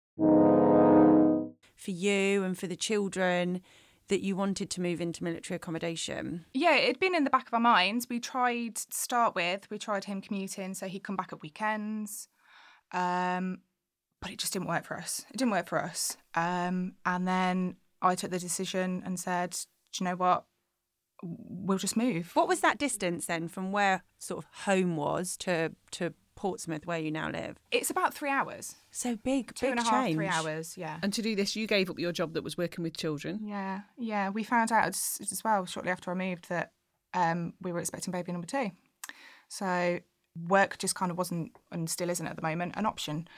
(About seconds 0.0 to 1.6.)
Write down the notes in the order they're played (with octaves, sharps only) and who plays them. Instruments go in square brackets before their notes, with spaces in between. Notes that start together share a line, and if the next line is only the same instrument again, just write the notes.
[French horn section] G#2 D3 F3 B3 D#4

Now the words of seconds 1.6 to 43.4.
for you and for the children that you wanted to move into military accommodation? Yeah, it'd been in the back of our minds. We tried to start with, we tried him commuting so he'd come back at weekends. Um, but it just didn't work for us. It didn't work for us. Um, and then I took the decision and said, Do you know what? We'll just move. What was that distance then from where sort of home was to to Portsmouth, where you now live? It's about three hours. So big, Two big and a half, change. three hours, yeah. And to do this, you gave up your job that was working with children. Yeah, yeah. We found out as, as well shortly after I moved that um, we were expecting baby number two. So work just kind of wasn't, and still isn't at the moment, an option.